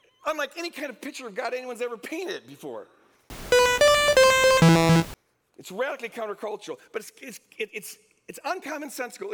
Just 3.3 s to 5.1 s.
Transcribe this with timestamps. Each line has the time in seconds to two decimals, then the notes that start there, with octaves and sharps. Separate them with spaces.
3.52 B4
3.81 D5
4.17 C5
4.62 E3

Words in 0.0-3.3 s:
unlike any kind of picture of God anyone's ever painted before.